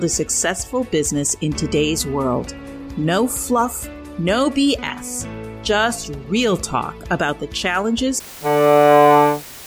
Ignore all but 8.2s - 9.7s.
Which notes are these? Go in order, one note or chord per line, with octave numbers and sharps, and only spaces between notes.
D3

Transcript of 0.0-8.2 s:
a successful business in today's world. No fluff, no BS just real talk about the challenges